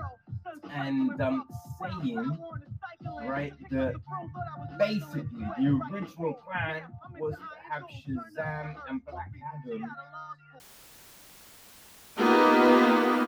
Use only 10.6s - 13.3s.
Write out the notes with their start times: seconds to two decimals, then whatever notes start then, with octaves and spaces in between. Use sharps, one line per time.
12.17 A#3 B3 D#4 F4 G4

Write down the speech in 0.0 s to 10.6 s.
and um, saying, right, that basically the original plan was to have Shazam and Black Adam